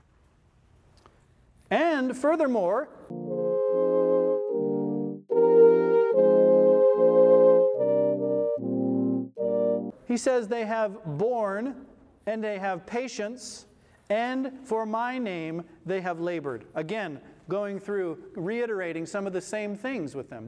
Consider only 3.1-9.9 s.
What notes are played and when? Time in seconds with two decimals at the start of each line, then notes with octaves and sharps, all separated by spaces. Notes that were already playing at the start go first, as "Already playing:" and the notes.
Already playing: D3 F3 A#3
3.27 G#4 C5
3.68 F3 C4 D#4
4.50 D3 G3 A#3 D4 G4 A#4
5.31 F3 C4 D#4 G4 A#4
6.13 F3 G#3 C4 D#4 G#4 C5
6.94 F3 A#3 D4
7.75 C3 G3 D4 A#4 D5
8.17 A#4 D5
8.57 A#2 G3 C4
9.38 A#2 G3 A#3 D4 A#4 D5